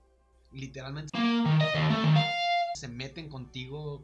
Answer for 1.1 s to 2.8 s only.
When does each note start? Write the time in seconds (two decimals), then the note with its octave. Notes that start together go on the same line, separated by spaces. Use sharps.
1.15 A#3
1.46 D#3
1.61 D#5
1.75 D#2
1.90 A3
2.04 D#3
2.16 F5